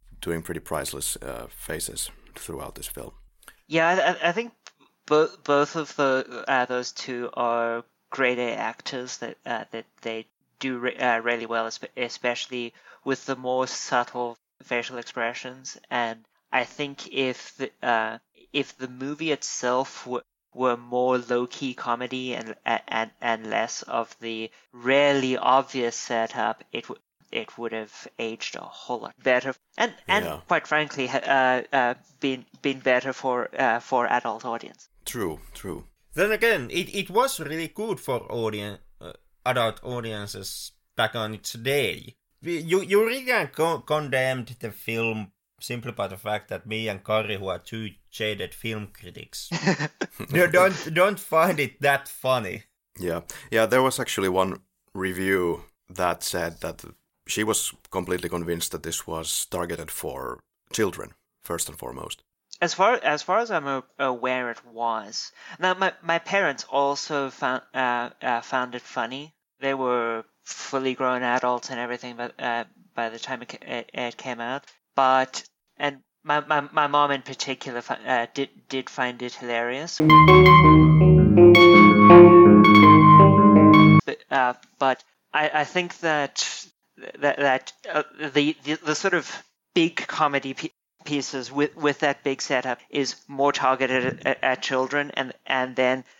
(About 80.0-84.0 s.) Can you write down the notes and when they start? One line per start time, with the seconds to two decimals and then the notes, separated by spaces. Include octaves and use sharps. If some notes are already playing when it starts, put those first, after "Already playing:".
Already playing: D#3
80.09 D#2 C6
80.28 F#3 C#6
80.46 D#2 C6
80.64 D#3
80.82 D#2
81.01 F#3
81.18 G#2
81.37 F3
81.55 F3 C#6
81.74 G#2
81.91 G#2
82.10 F3
82.28 F3
82.46 G#2
82.64 G#2 C#6
82.75 C#6
82.83 D#3 C6
83.01 G#2
83.19 G3
83.38 G#2
83.56 D#3
83.74 G#2 C#6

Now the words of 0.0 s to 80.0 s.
doing pretty priceless uh, faces throughout this film. Yeah, I, I think both both of the uh, those two are great actors that uh, that they do re- uh, really well, especially with the more subtle facial expressions. And I think if the uh, if the movie itself were, were more low key comedy and and and less of the rarely obvious setup, it would it would have aged a whole lot better, and and yeah. quite frankly, uh, uh, been been better for uh, for adult audience. True, true. Then again, it, it was really good for audience uh, adult audiences back on its day. You you really con- condemned the film simply by the fact that me and Karri, who are two jaded film critics, don't don't find it that funny. Yeah, yeah. There was actually one review that said that she was completely convinced that this was targeted for children first and foremost. As far as far as I'm aware, it was. Now, my my parents also found uh, uh, found it funny. They were fully grown adults and everything, but uh, by the time it, it, it, came out, but and my my, my mom in particular uh, did did find it hilarious.